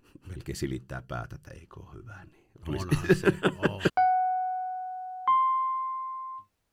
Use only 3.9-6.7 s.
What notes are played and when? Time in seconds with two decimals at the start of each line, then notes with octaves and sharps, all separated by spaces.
3.97 F#5
5.28 C6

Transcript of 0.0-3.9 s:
melkein silittää päätä, että eikö ole hyvä. Niin oli se- se. Oh.